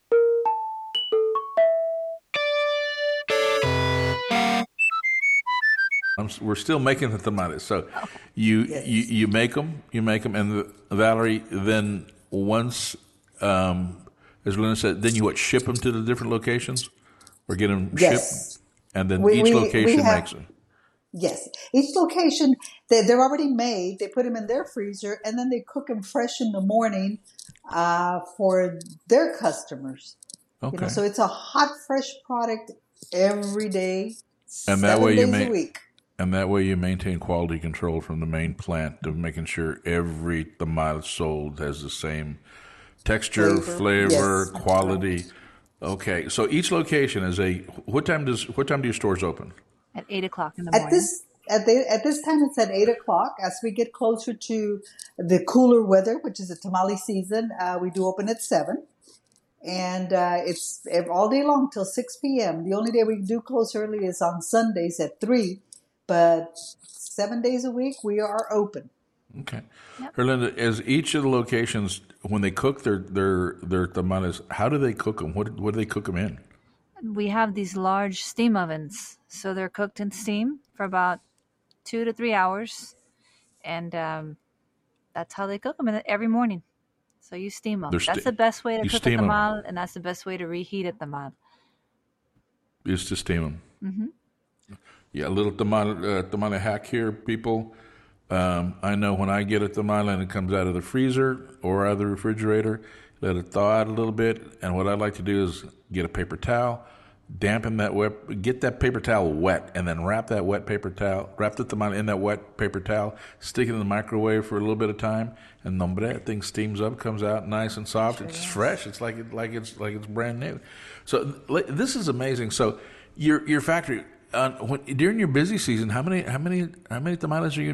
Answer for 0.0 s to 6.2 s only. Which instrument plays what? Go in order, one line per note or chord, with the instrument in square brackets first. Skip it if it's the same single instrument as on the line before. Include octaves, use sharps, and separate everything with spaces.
[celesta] A#4
A5
F#7
A4
C#6
E5
[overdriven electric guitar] D5
[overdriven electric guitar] D4 [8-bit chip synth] A4 C#5
[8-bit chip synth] F2 C3 [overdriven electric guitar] B4
[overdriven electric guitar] G3 A#3 [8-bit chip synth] F5 F#5
[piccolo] E7
E6
C7
C#7
B5
A6
G6
C#7
G6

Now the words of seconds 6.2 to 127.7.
I'm, we're still making the tamales, so you Yes. you you make them, you make them, and the, Valerie then once, um, as Linda said, then you what ship them to the different locations, or get them Yes. shipped, and then We- each we- we location have- makes them. Yes. Each location, they, they're already made. They put them in their freezer and then they cook them fresh in the morning uh, for their customers. You Okay. know, so it's a hot, fresh product every day, And that seven way you days may- a week. And that way you maintain quality control from the main plant of making sure every tomato sold has the same texture, Flavor. flavor, Yes. quality. Okay, so each location is a what time does what time do your stores open? At 8 o'clock in the morning. At this at the at this time, it's at eight o'clock. As we get closer to the cooler weather, which is the tamale season, uh, we do open at seven, and uh, it's all day long till six p.m. The only day we do close early is on Sundays at three, but seven days a week we are open. Okay, Herlinda, as each of the locations when they cook their their their tamales, how do they cook them? What what do they cook them in? we have these large steam ovens, so they're cooked in steam for about two to three hours, and um, that's how they cook them every morning. So you steam them. They're that's sta- the best way to cook a tamal, and that's the best way to reheat a tamal. Is to steam them. Mm-hmm. Yeah, a little tamale, uh, tamale hack here, people. Um, I know when I get a tamale and it comes out of the freezer or out of the refrigerator, let it thaw out a little bit. And what I like to do is get a paper towel, dampen that wet, get that paper towel wet, and then wrap that wet paper towel, wrap the tamale in that wet paper towel, stick it in the microwave for a little bit of time, and nombre, that thing steams up, comes out nice and soft. It's fresh. It's like it, like it's like it's brand new. So this is amazing. So your your factory. Uh, when, during your busy season, how many how many how many tamales are you